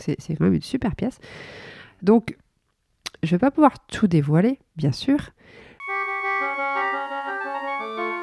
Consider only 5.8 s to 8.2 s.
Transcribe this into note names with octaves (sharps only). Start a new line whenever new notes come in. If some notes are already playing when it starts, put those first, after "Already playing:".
Already playing: C#6
G4
G4
G4
C#4
C#4
G4 A#5
C#4
C#4
G4
C#4 A5
A#5
C#4 C#6
A3 D6
F4 C#6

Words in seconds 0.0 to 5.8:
c'est quand même une super pièce. Donc, je ne vais pas pouvoir tout dévoiler, bien sûr,